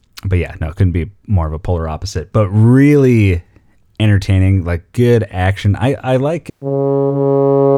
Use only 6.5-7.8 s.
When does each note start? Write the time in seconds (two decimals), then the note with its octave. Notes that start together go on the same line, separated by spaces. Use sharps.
6.63 C#3
7.13 C#3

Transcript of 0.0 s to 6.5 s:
but yeah, no, it couldn't be more of a polar opposite. But really entertaining, like good action. I I like.